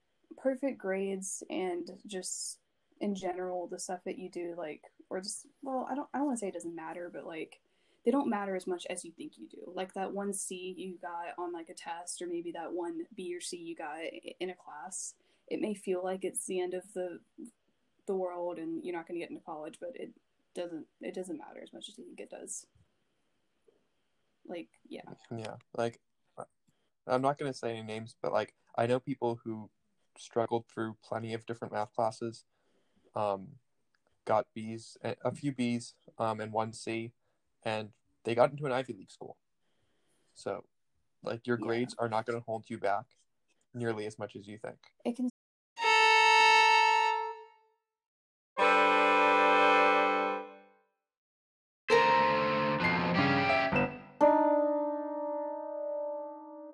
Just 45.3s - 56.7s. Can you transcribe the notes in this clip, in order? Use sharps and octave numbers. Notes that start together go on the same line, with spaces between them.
A4 A#5
G3 D4 A4 B4 C5
D3 A3 A4 A#4 C5 A#5
F2 B2 F3 F#6 C7
G2 C#3 C#4 G4
E5
G1 B3 E7
D4 D#4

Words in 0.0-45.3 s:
perfect grades and just in general the stuff that you do like or just well i don't i don't want to say it doesn't matter but like they don't matter as much as you think you do. Like that one C you got on like a test, or maybe that one B or C you got in a class. It may feel like it's the end of the the world and you're not going to get into college, but it doesn't. It doesn't matter as much as you think it does. Like, yeah. Yeah, like I'm not going to say any names, but like I know people who struggled through plenty of different math classes. Um, got B's, a few B's, um, and one C, and they got into an Ivy League school. So, like your grades are not going to hold you back nearly as much as you think. It can